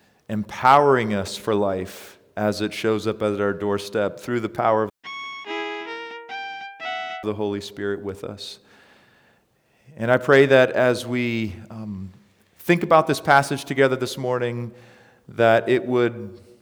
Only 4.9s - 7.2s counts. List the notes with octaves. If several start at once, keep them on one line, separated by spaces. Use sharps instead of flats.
C#6
E4 G#4
A#4
G5
E5 F#5